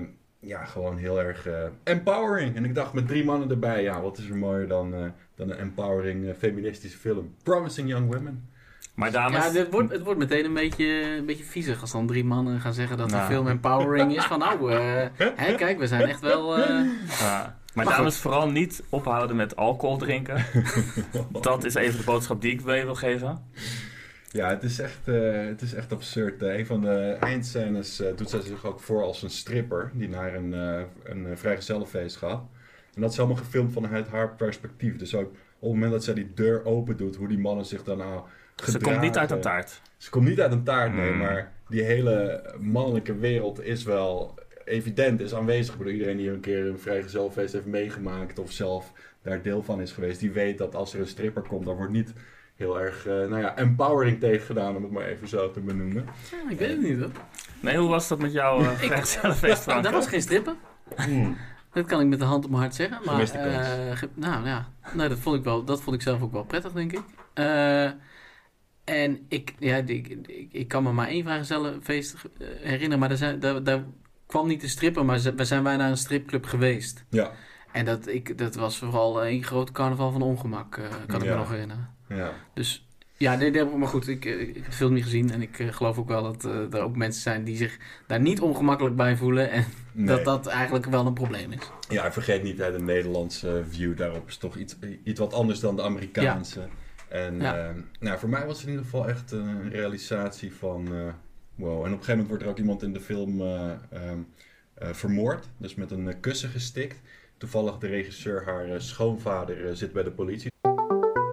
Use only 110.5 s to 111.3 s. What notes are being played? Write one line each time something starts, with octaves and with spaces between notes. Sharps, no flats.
B2 G4
A4
G3 G4
A4
B2 B4